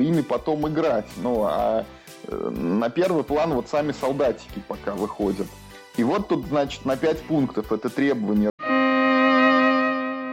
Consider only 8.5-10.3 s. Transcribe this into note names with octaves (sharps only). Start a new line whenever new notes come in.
C4 D#5